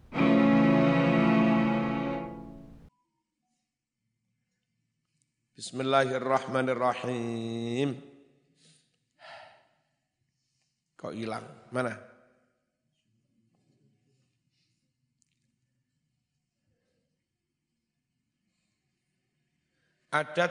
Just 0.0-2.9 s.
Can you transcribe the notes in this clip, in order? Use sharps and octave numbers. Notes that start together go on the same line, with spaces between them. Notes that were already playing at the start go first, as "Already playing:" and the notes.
C#3 E3 F3 A3 C#4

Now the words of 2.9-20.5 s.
Bismillahirrahmanirrahim. Kok hilang? Mana? Ada